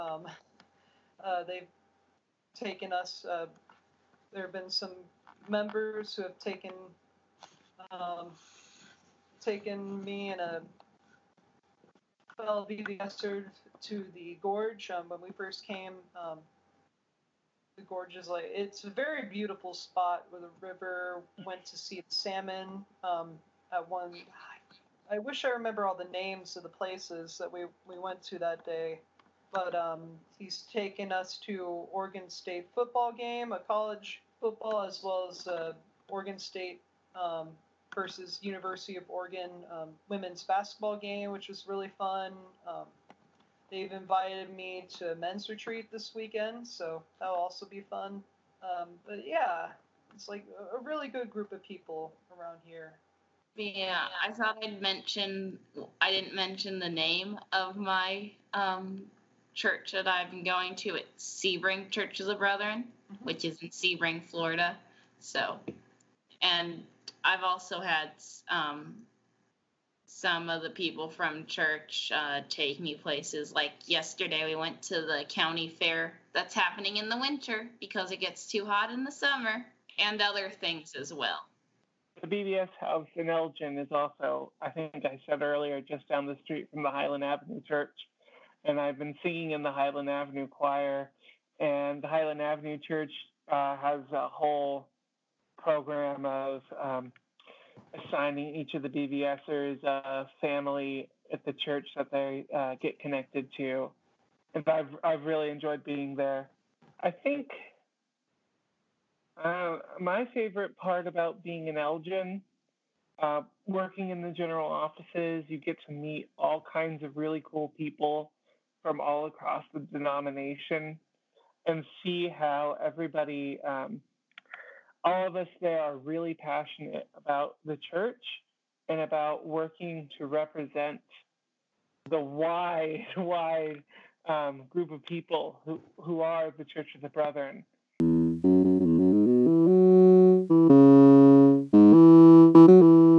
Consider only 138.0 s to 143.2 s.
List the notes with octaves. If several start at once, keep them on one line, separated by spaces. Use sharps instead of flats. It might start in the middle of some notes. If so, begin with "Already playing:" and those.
Already playing: E2
F#2
F#2
F#2
E2
F#2
G#2
B2
E3
F#3
E3
C#3
G#2
E3
E3
F#3
E3